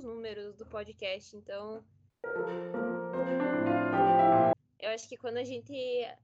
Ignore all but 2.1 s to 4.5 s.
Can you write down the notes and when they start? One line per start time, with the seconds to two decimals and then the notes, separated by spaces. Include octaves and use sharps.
2.24 A#4
2.35 F3 A4
2.74 F3 A#3 A#4
3.13 F3 C4 C5
3.40 D4 D5
3.53 A2
3.66 F4 F5
3.92 F3 G4 G5
4.19 E4 E5
4.32 A#2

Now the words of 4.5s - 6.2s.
eu acho que quando a gente